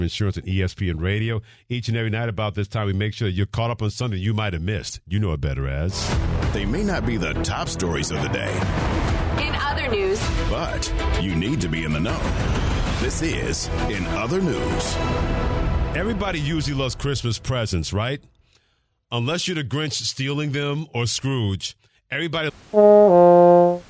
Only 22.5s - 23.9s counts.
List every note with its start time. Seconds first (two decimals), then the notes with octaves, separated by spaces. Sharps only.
22.75 G#3
23.10 F3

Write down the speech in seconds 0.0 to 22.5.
Insurance and ESPN Radio. Each and every night about this time, we make sure that you're caught up on something you might have missed. You know it better as. They may not be the top stories of the day. In other news, but you need to be in the know. This is In Other News. Everybody usually loves Christmas presents, right? unless you're the Grinch stealing them or Scrooge, everybody